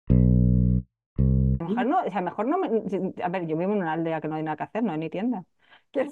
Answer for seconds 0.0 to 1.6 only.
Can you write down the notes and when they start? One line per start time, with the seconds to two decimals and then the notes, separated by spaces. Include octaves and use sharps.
0.10 B1
1.19 C2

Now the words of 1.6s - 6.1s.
lo mejor no, a lo mejor no me- a ver, yo vivo en una aldea que no hay nada que hacer, no hay ni tienda. Quiero